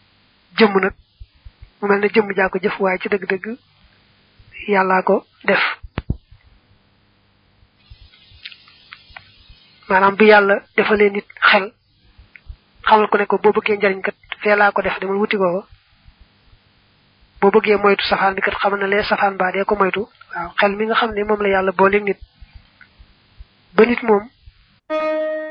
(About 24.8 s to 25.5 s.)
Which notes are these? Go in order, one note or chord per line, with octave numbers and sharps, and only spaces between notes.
D#4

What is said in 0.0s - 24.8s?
jëmm nag mu mel ne jëmm jaa ko jëf waaye ci dëgg-dëgg yàllaa ko def. Maanaam bi yàlla defalee nit xel xamal ko ne ko boo bëggee njariñ kat fee laa ko def demal wuti ko boo bëggee moytu safaan bi kat xamal na lee safaan baa dee ko moytu. Waaw xel mi nga xam ne moom la yàlla booleeg nit. Ba nit moom